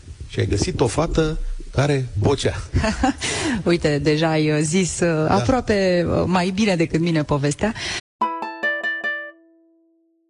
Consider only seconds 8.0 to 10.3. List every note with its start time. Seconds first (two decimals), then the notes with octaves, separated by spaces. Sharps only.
8.21 E4 B4 B5
8.42 A5
8.63 D5
8.83 D5
9.04 D5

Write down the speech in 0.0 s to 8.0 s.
Și ai găsit o fată care vocea. Uite, deja ai uh, zis uh, da. aproape uh, mai bine decât mine povestea.